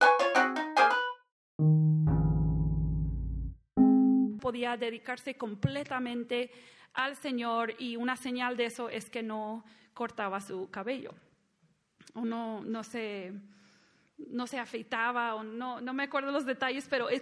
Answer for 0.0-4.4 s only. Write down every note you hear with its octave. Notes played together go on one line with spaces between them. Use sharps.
B4 G#5 C#6
F4 C#5
C4 F#4 G#4
D#4
A#3 G#4 C5 G#5
B4
D#3
A1 F2 C#3
G#3 C4